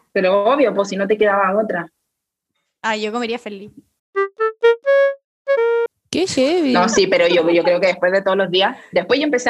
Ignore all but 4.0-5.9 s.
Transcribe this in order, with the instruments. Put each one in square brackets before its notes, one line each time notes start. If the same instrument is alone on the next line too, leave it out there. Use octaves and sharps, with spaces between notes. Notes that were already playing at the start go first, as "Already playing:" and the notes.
[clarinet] G4
A4
A#4
C#5
C#5
A#4